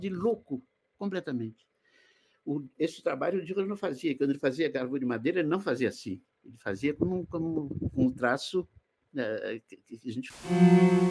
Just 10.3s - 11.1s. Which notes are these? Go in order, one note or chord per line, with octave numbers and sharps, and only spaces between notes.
F3 F#3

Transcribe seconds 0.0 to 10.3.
de louco, completamente. O, esse trabalho o Dürer não fazia. Quando ele fazia gravura de madeira, ele não fazia assim. Ele fazia como, como um traço né, que, que, a gente